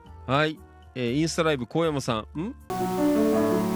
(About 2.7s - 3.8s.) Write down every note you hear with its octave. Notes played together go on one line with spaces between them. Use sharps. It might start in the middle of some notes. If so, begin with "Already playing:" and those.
Already playing: B2 F#3 F#4
F#3
D4
A3
A2
F#3